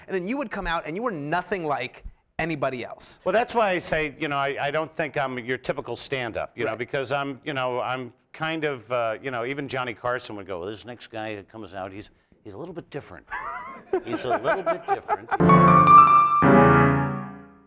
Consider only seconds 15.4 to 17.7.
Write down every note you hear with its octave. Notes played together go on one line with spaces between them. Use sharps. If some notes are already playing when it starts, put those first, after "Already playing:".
Already playing: G1 F2 D3 F3
C#6
D6
D6
E6
D6
E2 C#3 G3 C#4